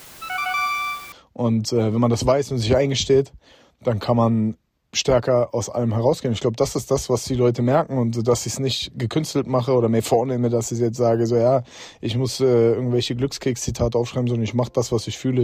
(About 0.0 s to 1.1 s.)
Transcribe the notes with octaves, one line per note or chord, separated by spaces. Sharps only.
E6
F#5
D6
F#5
D6